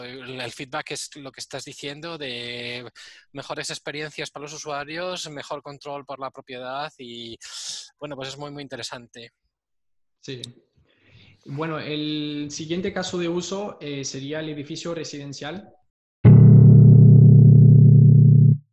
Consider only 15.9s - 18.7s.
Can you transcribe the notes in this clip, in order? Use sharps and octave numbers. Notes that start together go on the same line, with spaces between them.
A#2 D3 F#3 A3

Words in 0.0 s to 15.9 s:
el, el feedback es lo que estás diciendo de mejores experiencias para los usuarios, mejor control por la propiedad y, bueno, pues es muy, muy interesante. Sí, bueno, el siguiente caso de uso eh, sería el edificio residencial.